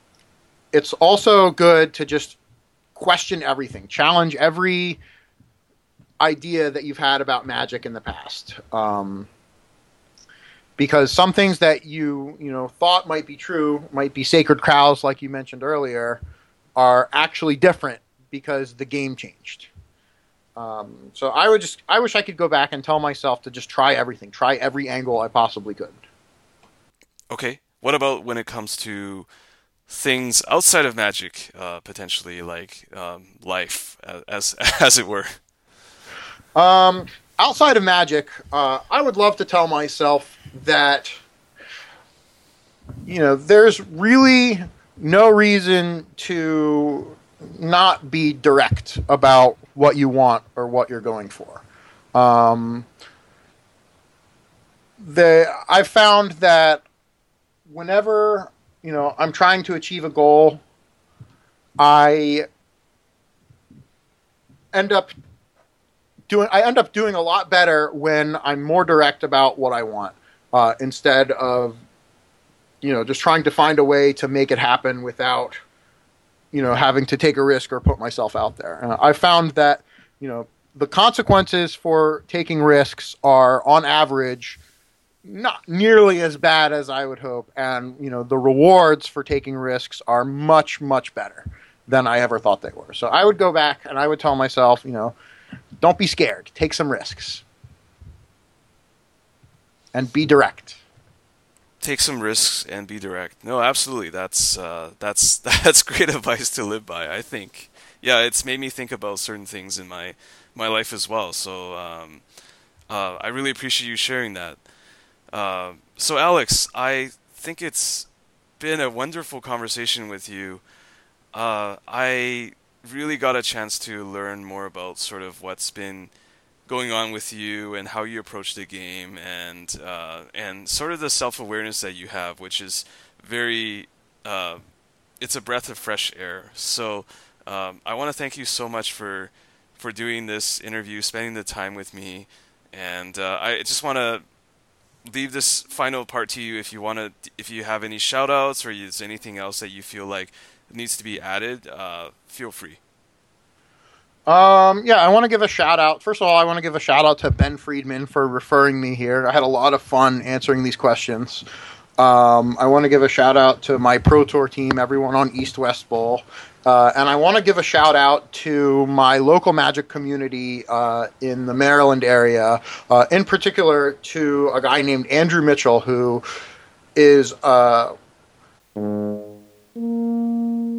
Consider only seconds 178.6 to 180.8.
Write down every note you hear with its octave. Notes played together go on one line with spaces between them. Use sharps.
G#2
A#3